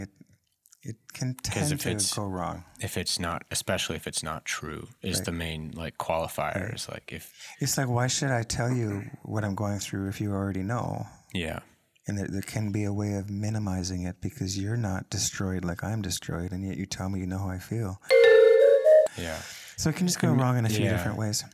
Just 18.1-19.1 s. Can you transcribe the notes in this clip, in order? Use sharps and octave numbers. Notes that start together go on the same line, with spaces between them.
A#4 C5
A4
C#5
D#5